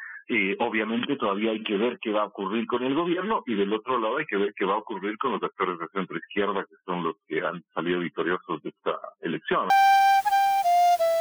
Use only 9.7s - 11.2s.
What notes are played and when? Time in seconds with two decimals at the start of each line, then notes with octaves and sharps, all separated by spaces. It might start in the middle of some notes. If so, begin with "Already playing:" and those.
Already playing: G5
10.25 G#5
10.31 G5
10.64 F5
10.99 E5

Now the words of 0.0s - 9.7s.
y obviamente todavía hay que ver qué va a ocurrir con el gobierno y del otro lado hay que ver qué va a ocurrir con los actores de centro izquierda que son los que han salido victoriosos de esta elección.